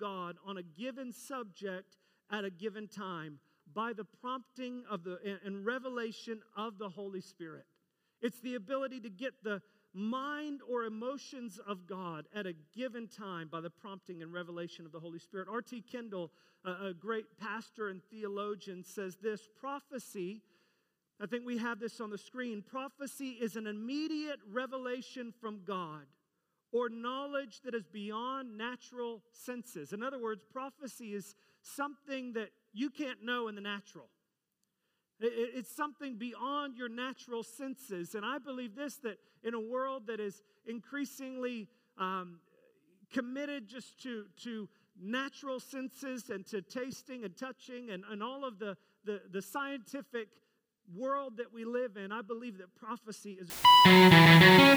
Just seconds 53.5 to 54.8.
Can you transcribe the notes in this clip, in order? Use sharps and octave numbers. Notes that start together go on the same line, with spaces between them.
B5
F#3
E3
E3
F#3
C#4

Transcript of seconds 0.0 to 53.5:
God on a given subject at a given time by the prompting of the and revelation of the Holy Spirit. It's the ability to get the mind or emotions of God at a given time by the prompting and revelation of the Holy Spirit. R.T. Kendall, a, great pastor and theologian, says this prophecy. I think we have this on the screen. Prophecy is an immediate revelation from God or knowledge that is beyond natural senses. In other words, prophecy is something that you can't know in the natural. It's something beyond your natural senses. And I believe this that in a world that is increasingly um, committed just to, to natural senses and to tasting and touching and, and all of the, the, the scientific world that we live in, I believe that prophecy is